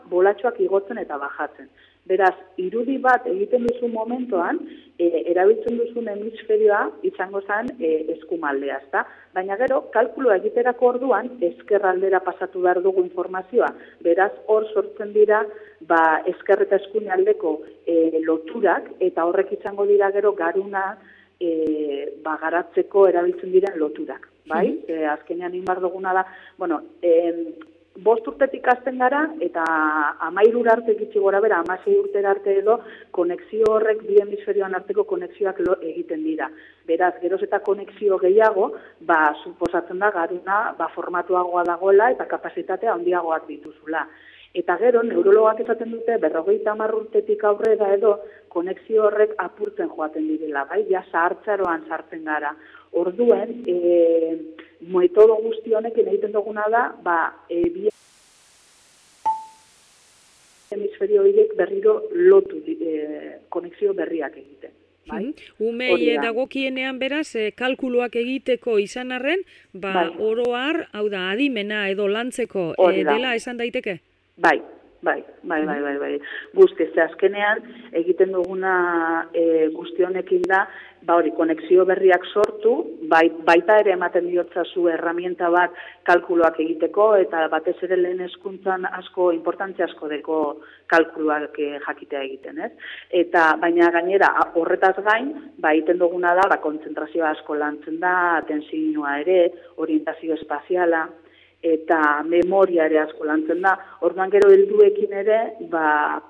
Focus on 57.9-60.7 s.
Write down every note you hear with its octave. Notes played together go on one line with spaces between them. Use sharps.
A5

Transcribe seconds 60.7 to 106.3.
hemisferio horiek berriro lotu e, konexio berriak egiten. Bai? Umei dagokienean beraz, e, kalkuluak egiteko izan arren, ba, bai. oroar, hau da, adimena edo lantzeko e, dela esan daiteke? Bai, bai, bai, bai, bai, bai. Guzti, ze azkenean egiten duguna e, guzti honekin da, ba hori, konexio berriak sortu, bai, baita ere ematen diotza zu herramienta bat kalkuloak egiteko, eta batez ere lehen eskuntzan asko, importantzia asko deko kalkuloak eh, jakitea egiten, ez? Eta, baina gainera, horretaz gain, ba, egiten duguna da, ba, kontzentrazioa asko lantzen da, atensioa ere, orientazio espaziala, eta memoria ere asko lantzen da. Orduan gero helduekin ere, ba,